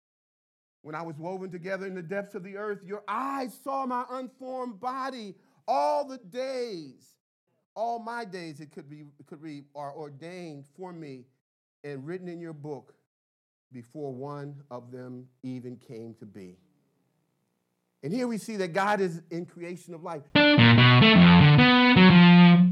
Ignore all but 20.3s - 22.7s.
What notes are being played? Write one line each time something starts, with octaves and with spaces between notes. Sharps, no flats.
D4
A#2
B2
A3
F2
D3
B3
F#3
F3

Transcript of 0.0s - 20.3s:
When I was woven together in the depths of the earth, your eyes saw my unformed body all the days. All my days, it could be, could be, are ordained for me and written in your book before one of them even came to be. And here we see that God is in creation of life.